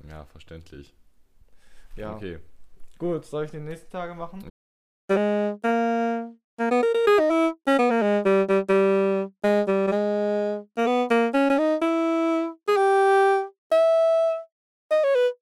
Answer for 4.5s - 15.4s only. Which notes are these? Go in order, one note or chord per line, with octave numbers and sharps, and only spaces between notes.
G3
G#3
A#3
A#3
B3
A#4
A#4
G#4
D#4
E4
C#4
B3
A#3
G#3
G3
G3
G3
G#3
G3
G3
G#3
A#3
B3
A#3
C#4
C#4
D#4
E4
G#4
G4
E5
D#5
C#5
B4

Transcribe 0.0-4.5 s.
Ja, verständlich. Ja. Okay. Gut, soll ich die nächsten Tage machen?